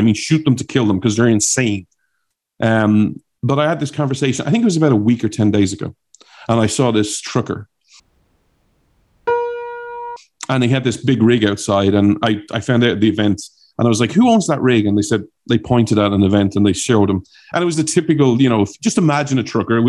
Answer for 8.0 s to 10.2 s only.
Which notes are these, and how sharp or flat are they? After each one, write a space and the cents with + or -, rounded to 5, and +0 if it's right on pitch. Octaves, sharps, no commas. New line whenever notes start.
A#4 +40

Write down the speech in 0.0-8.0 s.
I mean shoot them to kill them because they're insane. Um, but I had this conversation, I think it was about a week or 10 days ago. And I saw this trucker